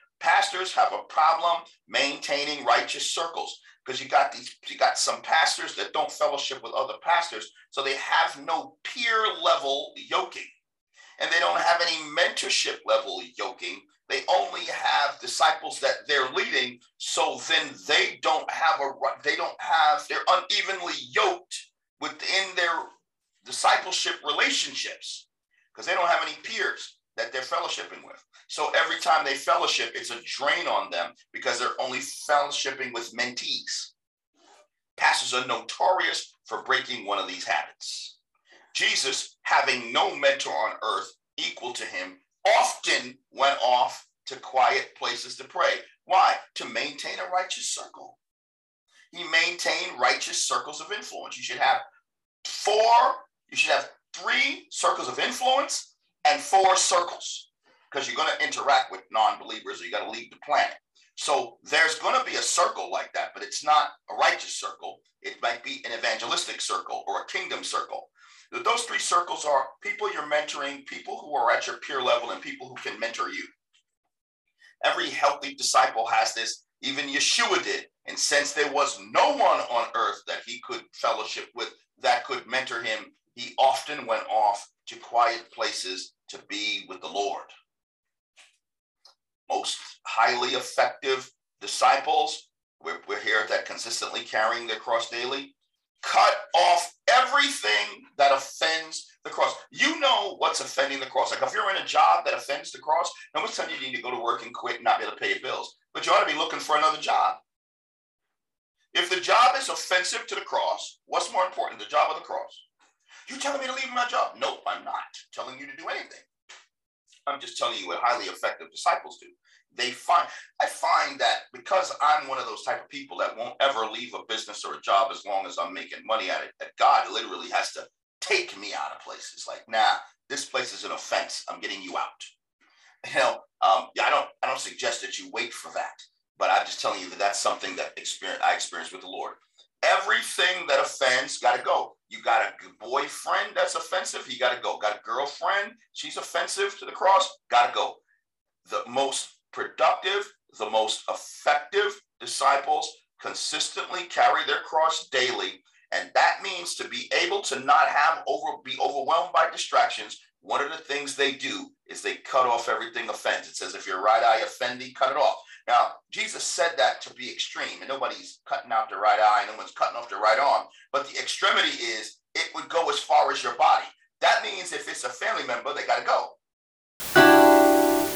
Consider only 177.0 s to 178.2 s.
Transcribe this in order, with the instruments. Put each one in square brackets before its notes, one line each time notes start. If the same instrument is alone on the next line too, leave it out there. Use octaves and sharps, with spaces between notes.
[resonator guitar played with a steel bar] D4 E4 G4 [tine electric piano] F#4 F#6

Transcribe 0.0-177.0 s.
Pastors have a problem maintaining righteous circles because you got these you got some pastors that don't fellowship with other pastors so they have no peer level yoking. And they don't have any mentorship level yoking. They only have disciples that they're leading so then they don't have a they don't have they're unevenly yoked within their discipleship relationships because they don't have any peers that they're fellowshipping with. So every time they fellowship, it's a drain on them because they're only fellowshipping with mentees. Pastors are notorious for breaking one of these habits. Jesus, having no mentor on earth equal to him, often went off to quiet places to pray. Why? To maintain a righteous circle. He maintained righteous circles of influence. You should have four, you should have three circles of influence and four circles because you're going to interact with non-believers or you got to leave the planet. So there's going to be a circle like that, but it's not a righteous circle. It might be an evangelistic circle or a kingdom circle. Those three circles are people you're mentoring, people who are at your peer level, and people who can mentor you. Every healthy disciple has this. Even Yeshua did. And since there was no one on earth that he could fellowship with that could mentor him, he often went off to quiet places to be with the Lord. Most highly effective disciples, we're, we're here that consistently carrying their cross daily, cut off everything that offends the cross. You know what's offending the cross. Like if you're in a job that offends the cross, no one's telling you you need to go to work and quit and not be able to pay your bills. But you ought to be looking for another job. If the job is offensive to the cross, what's more important, the job or the cross? You telling me to leave my job? Nope, I'm not telling you to do anything. I'm just telling you what highly effective disciples do. They find I find that because I'm one of those type of people that won't ever leave a business or a job as long as I'm making money at it, that God literally has to take me out of places. Like, nah, this place is an offense. I'm getting you out. You know, um, yeah, I don't I don't suggest that you wait for that, but I'm just telling you that that's something that experience I experienced with the Lord. Everything that offends got to go. You got a boyfriend that's offensive, he got to go. Got a girlfriend, she's offensive to the cross, got to go. The most productive, the most effective disciples consistently carry their cross daily. And that means to be able to not have over be overwhelmed by distractions. One of the things they do is they cut off everything offense. It says, if your right eye offend thee, cut it off. Now, Jesus said that to be extreme, and nobody's cutting out the right eye, no one's cutting off the right arm. But the extremity is it would go as far as your body. That means if it's a family member, they got to go.